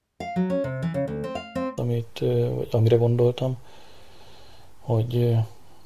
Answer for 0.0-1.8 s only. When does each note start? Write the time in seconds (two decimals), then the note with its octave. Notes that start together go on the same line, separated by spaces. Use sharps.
0.20 F5
0.36 F#3
0.50 C#4
0.64 C3
0.82 E3
0.94 C#3
1.08 D2
1.24 C4
1.35 F5
1.55 C4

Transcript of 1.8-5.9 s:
amit, vagy amire gondoltam, hogy